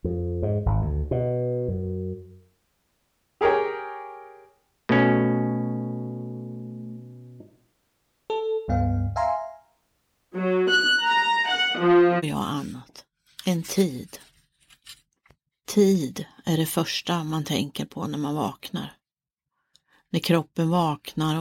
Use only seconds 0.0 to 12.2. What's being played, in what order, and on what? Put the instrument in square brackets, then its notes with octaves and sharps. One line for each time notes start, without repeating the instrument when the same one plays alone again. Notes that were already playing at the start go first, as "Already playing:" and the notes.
[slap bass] F2
G#2
G#1
D2
B2
F#2
[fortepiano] G4 G#4 A#4 C#5 G5
[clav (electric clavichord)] B2 C#4 [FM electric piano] A3
[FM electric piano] A4
C#2 G2 B3 F5
E5 F5 G#5 A#5 C6
[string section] F#3
F#6
A#5
F#5
F3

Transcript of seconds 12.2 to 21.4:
jag annat än tid? Tid är det första man tänker på när man vaknar. När kroppen vaknar